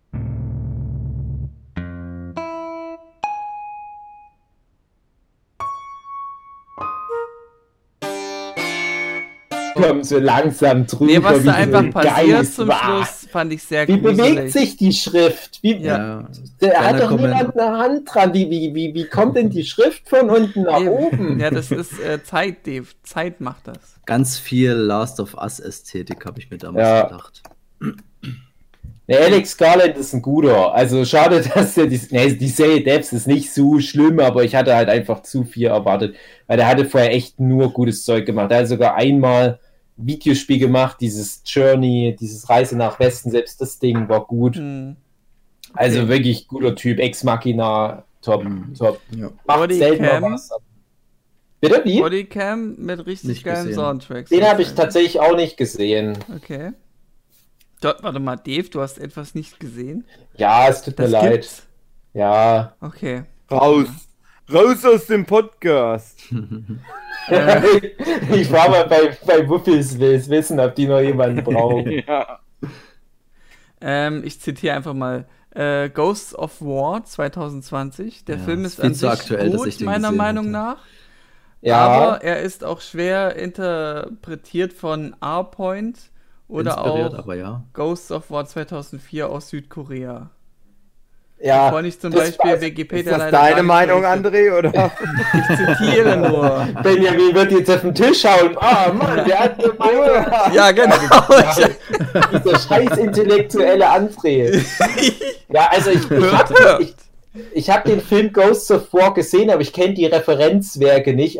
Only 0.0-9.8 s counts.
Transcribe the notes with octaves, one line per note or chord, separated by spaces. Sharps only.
C#2 A2 C3
F2
E4
G#5
C#6
C6 D#6
A#4
G3 D4
E3 D4 F4 C#7
D4 F5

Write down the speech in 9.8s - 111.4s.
Schrift kommt so langsam drüber. nee, was da so einfach ein passiert zum Wah. Schluss, fand ich sehr Wie gruselig. bewegt sich die Schrift? Wie, Ja. Da hat doch niemand eine Hand dran. Wie, wie, wie, wie kommt denn die Schrift von unten nach Eben. oben? Ja, das ist äh, Zeit, Dave. Zeit macht das. Ganz viel Last of Us Ästhetik habe ich mir damals Ja. gedacht. Der Alex Garland ist ein guter. Also schade, dass der die, nee, die Serie Devs ist nicht so schlimm, aber ich hatte halt einfach zu viel erwartet, weil der hatte vorher echt nur gutes Zeug gemacht. Er hat sogar einmal ein Videospiel gemacht, dieses Journey, dieses Reise nach Westen, selbst das Ding war gut. Hm. Also Okay. wirklich guter Typ, Ex Machina, top, Mhm. top. Ja. Macht Bodycam. selten mal was. Bitte, wie? Bodycam mit richtig Nicht geilen gesehen. Soundtracks. Den habe ich tatsächlich auch nicht gesehen. Okay. Dort, warte mal, Dave, du hast etwas nicht gesehen? Ja, es tut mir Das leid. gibt's? Ja. Okay. Raus. Raus aus dem Podcast. ich war mal bei, bei Wuffels will's wissen, ob die noch jemanden brauchen. Ja. Ähm, ich zitiere einfach mal. Äh, Ghosts of War 2020. Der Ja, Film ist ist an sich aktuell, gut, meiner Meinung hätte. nach. Ja, Aber er ist auch schwer interpretiert von R-Point oder auch aber ja. Ghosts of War 2004 aus Südkorea. ja. Wovon ich zum das Beispiel weiß- Wikipedia Ist das deine Meinung. André? Oder? Ich zitiere nur. Benjamin wird jetzt auf den Tisch hauen. Ah, Mann, der hat eine Meinung. ja, genau. Dieser scheiß intellektuelle André. Ja, also ich, ich habe ich, ich hab den Film Ghosts of War gesehen, aber ich kenne die Referenzwerke nicht.